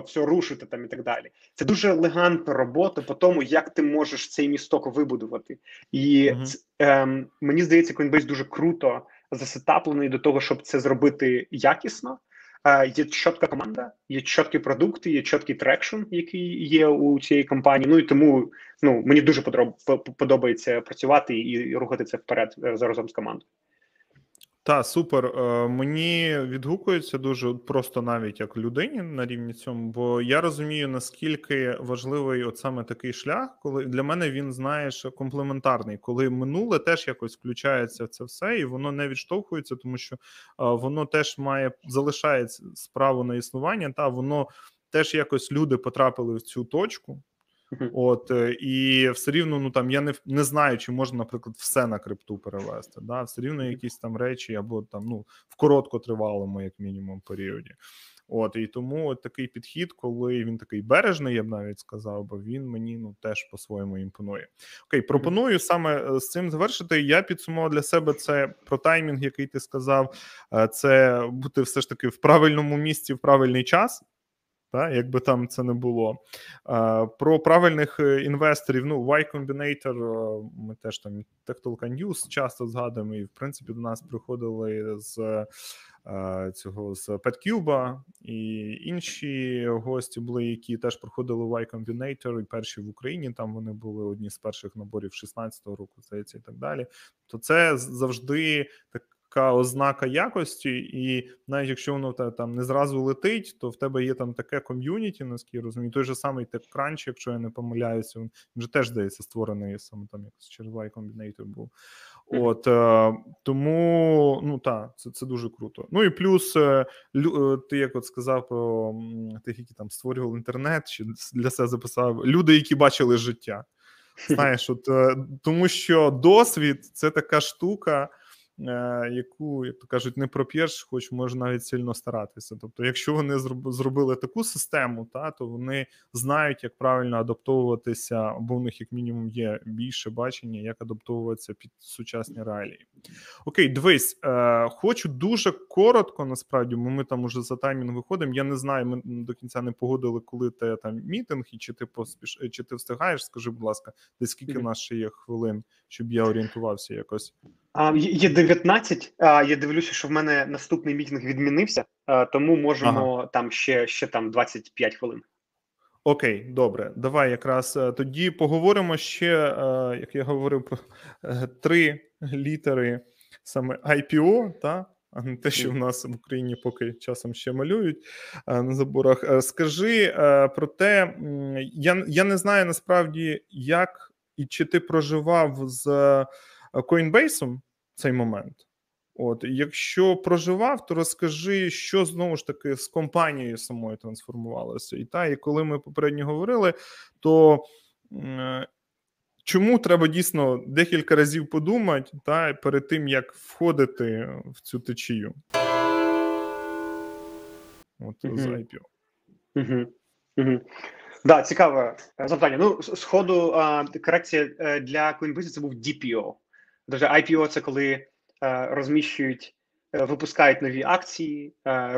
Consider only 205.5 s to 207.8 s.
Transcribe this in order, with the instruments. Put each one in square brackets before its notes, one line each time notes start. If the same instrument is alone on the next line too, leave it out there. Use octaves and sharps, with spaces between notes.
[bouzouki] D4 E4 G#4 C5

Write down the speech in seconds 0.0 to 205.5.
все рушите там і так далі. Це дуже елегантна робота по тому, як ти можеш цей місток вибудувати, і mm-hmm. ем, мені здається, Coinbase дуже круто засетаплений до того, щоб це зробити якісно. Є чітка команда, є чіткі продукти, є чіткий traction, який є у цієї компанії. Ну і тому ну мені дуже подобається працювати і рухати це вперед е, разом з командою. Та супер. Е, мені відгукується дуже просто навіть як людині на рівні цьому, бо я розумію, наскільки важливий от саме такий шлях, коли для мене він знаєш комплементарний, коли минуле теж якось включається в це все, і воно не відштовхується, тому що воно теж має залишається справу на існування, та воно теж якось люди потрапили в цю точку. От е, і все рівно, ну там я не не знаю, чи можна, наприклад, все на крипту перевести. Да, все рівно якісь там речі, або там ну в короткотривалому, як мінімум, періоді. От і тому от такий підхід, коли він такий бережний, я б навіть сказав, бо він мені ну теж по-своєму імпонує. Окей, пропоную саме е, з цим завершити. Я підсумував для себе це про таймінг, який ти сказав. Е, це бути все ж таки в правильному місці в правильний час та, якби там це не було. Про правильних е, інвесторів. Ну, Y Combinator, ми теж там Techtalka News часто згадуємо, і в принципі до нас приходили з. Цього з PetCube і інші гості були, які теж проходили Y Combinator, і перші в Україні. Там вони були одні з перших наборів 16-го року, здається, і так далі. То це завжди так така ознака якості, і навіть якщо воно там не зразу летить, то в тебе є там таке ком'юніті, наскільки я розумію. Той же самий TechCrunch, якщо я не помиляюся, він вже теж здається створений саме там якось через Y Combinator був. От е, тому ну так, це це дуже круто. Ну і плюс е, е, ти як от сказав про тих, які там створювали інтернет, чи для себе записав люди, які бачили життя. Знаєш, от тому що досвід це така штука. Е, яку, як то кажуть, не проп'єш, хоч може навіть сильно старатися. Тобто, якщо вони зробили таку систему, та то вони знають, як правильно адаптовуватися, або у них як мінімум є більше бачення, як адаптовуватися під сучасні реалії. Окей, дивись, е, хочу дуже коротко, насправді, бо ми там уже за таймінг виходимо. Я не знаю, ми до кінця не погодили, коли ти там мітинг, і чи ти поспіш, чи ти встигаєш? Скажи, будь ласка, десь скільки mm-hmm. нас ще є хвилин, щоб я орієнтувався якось. Є 19. А, Я дивлюся, що в мене наступний мітинг відмінився, тому можемо ага. там ще ще там 25 хвилин. Окей, добре. Давай якраз е, тоді поговоримо ще, е, як я говорив, про е, три літери саме IPO, та а не те, що в нас в Україні поки часом ще малюють на заборах. Скажи про те, я я не знаю насправді, як і чи ти проживав з Coinbase цей момент. От, якщо проживав, то розкажи, що знову ж таки з компанією самою трансформувалося. І та, і коли ми попередньо говорили, то е, чому треба дійсно декілька разів подумати, та перед тим як входити в цю течію